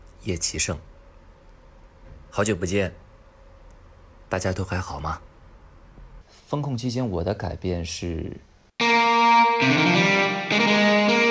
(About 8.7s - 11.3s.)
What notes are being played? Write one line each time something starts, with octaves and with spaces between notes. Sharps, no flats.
A#3
C3
D3
D#3
F3
G3
G#3
A#3
G#3
A#3